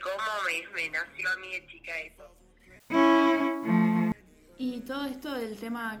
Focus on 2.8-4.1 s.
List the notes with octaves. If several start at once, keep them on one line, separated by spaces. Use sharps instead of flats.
C#4 E4
F3 A3